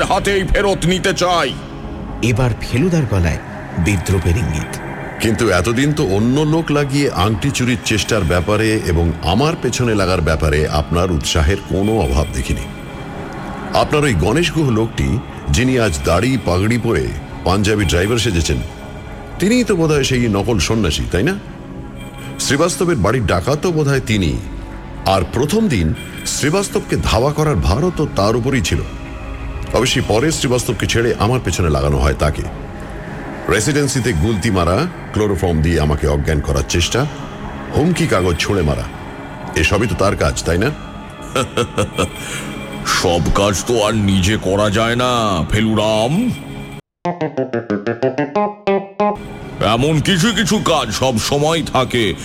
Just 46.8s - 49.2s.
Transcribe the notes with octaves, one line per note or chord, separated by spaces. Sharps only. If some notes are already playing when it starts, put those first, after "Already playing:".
F3
D#3
C3
A#2
G#2
A#2
C3
D3
G#3
G3
G#3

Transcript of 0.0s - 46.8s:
হাতেই ফেরত নিতে চাই। এবার ফেলুদার গলায় বিদ্রোপের ইঙ্গিত। কিন্তু এতদিন তো অন্য লোক লাগিয়ে আংটি চুরির চেষ্টার ব্যাপারে এবং আমার পেছনে লাগার ব্যাপারে আপনার উৎসাহের কোনো অভাব দেখিনি। আপনার ওই গণেশ গুহ লোকটি, যিনি আজ দাড়ি পাগড়ি পরে পাঞ্জাবি ড্রাইভার সেজেছেন, তিনিই তো বোধহয় সেই নকল সন্ন্যাসী, তাই না? শ্রীবাস্তবের বাড়ির ডাকাত তো বোধহয় তিনি। আর প্রথম দিন শ্রীবাস্তবকে ধাওয়া করার ভারও তো তার উপরই ছিল। অবশ্যই পরে শ্রীবাস্তবকে ছেড়ে আমার পেছনে লাগানো হয় তাকে। রেসিডেন্সিতে গুলতি মারা ক্লোরোফর্ম দিয়ে আমাকে অজ্ঞান করার চেষ্টা, হুমকি কাগজ ছুঁড়ে মারা। এসবই তো তার কাজ, তাই না? সব কাজ তো আর নিজে করা যায় না, ফেলুরাম।